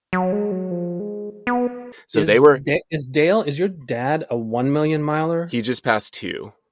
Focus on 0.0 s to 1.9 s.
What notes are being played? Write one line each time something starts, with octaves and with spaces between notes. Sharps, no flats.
F#3
G#3
F#3
F3
G#3
B3